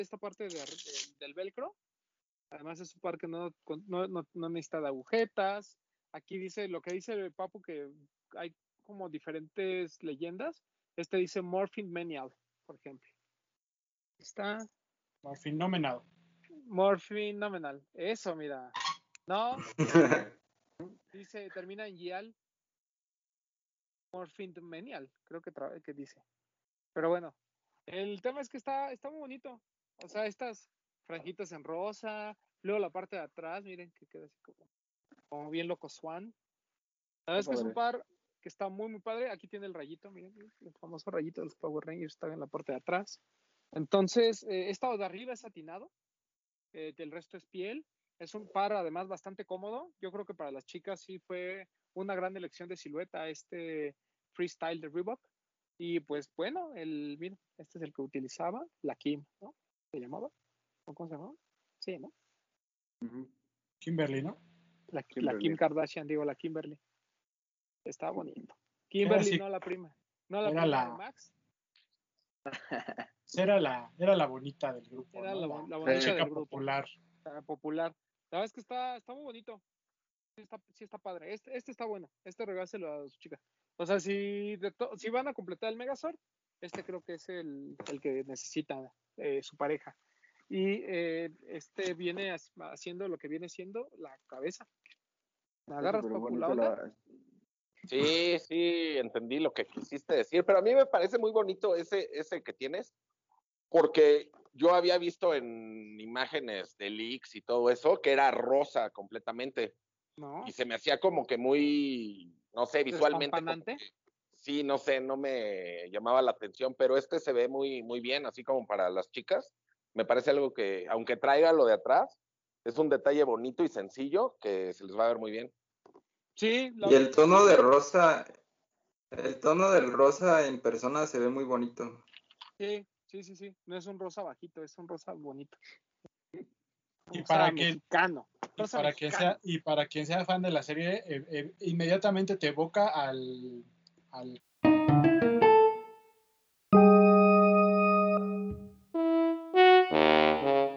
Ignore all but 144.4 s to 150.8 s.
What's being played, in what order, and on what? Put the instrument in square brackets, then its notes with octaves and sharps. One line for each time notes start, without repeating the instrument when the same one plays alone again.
[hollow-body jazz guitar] D#4
D3
E4
A#3
A4
[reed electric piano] G3 G#4 G5 [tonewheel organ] D#5 D#6
[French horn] E4
F#4
D#2
C#3